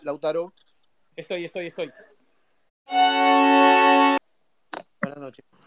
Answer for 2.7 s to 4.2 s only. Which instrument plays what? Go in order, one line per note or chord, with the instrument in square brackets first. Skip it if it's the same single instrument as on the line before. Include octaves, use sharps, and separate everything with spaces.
[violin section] C#4 F#4 A4 F#5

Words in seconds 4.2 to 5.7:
buenas noches.